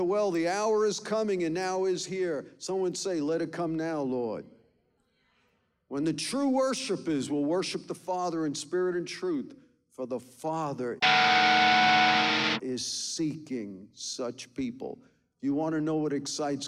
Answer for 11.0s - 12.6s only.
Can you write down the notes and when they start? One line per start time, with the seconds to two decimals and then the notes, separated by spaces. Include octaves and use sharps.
11.03 A2 D#3 F#5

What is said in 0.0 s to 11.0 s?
well, The hour is coming and now is here. Someone say, Let it come now, Lord. When the true worshipers will worship the Father in spirit and truth, for the Father